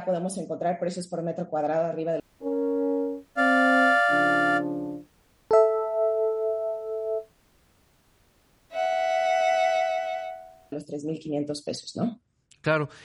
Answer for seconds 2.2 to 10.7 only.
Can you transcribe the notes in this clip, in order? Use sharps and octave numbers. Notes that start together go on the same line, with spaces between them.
C#4 A#4
C4 D5 F5
C#3 F3 D4
A4 E5
E5 F#5